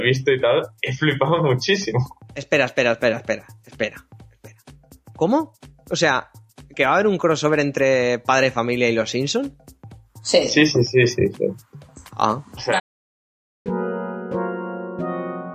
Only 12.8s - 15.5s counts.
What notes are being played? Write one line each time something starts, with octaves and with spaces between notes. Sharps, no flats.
F#3 A3 A#3 G#4 A#4 B4
F#3 F4 A#4 C5 C#5
F3 C4 F#4 D#5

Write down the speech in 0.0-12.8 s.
he visto y tal, he flipado muchísimo. Espera, espera, espera, espera, espera, espera. ¿Cómo? O sea, ¿que va a haber un crossover entre Padre Familia y los Simpson? Sí. Sí, sí, sí, sí. sí. Ah. O ¿No sea,